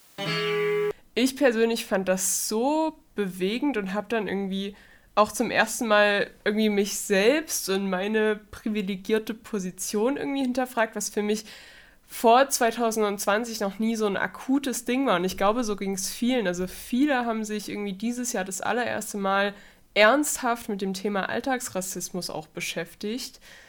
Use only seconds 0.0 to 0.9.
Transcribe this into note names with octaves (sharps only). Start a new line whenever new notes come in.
G3
E3 G#3